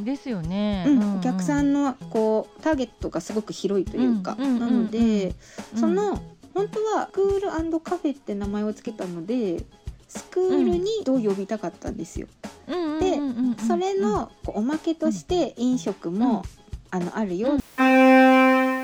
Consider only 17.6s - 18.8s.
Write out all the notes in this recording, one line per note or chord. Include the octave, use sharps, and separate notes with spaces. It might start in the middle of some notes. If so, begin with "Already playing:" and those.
C4